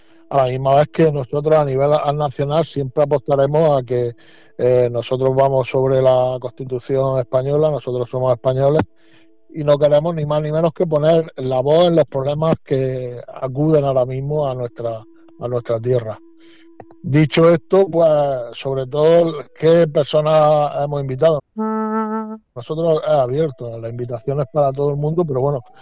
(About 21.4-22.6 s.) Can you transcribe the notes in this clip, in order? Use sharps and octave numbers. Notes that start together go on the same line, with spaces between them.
A3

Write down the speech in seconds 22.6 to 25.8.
Nosotros es abierto, la invitación es para todo el mundo, pero bueno,